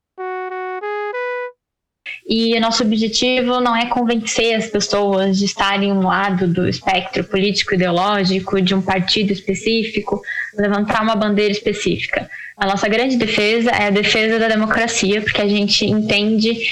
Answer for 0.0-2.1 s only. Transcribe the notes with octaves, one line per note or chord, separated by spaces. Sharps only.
F#4
F#4
G#4
B4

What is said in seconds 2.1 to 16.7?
e o nosso objetivo não é convencer as pessoas de estarem um lado do espectro político ideológico, de um partido específico, levantar uma bandeira específica. A nossa grande defesa é a defesa da democracia, porque a gente entende